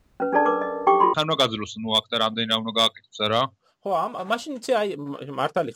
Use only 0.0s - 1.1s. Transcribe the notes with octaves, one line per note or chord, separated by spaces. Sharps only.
C#4 B4
D4 G#4 A4 D5 A5
A#4 B4 D6
D#5
D#4 G4 A4 G5 C#6 D6
F4 A4 B5 C6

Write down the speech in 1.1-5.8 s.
ხანმა გაძლოს, ნუ აქ და რამდენი რა უნდა გააკეთოს რა. ხო ამ მაშინ იცი აი მართალი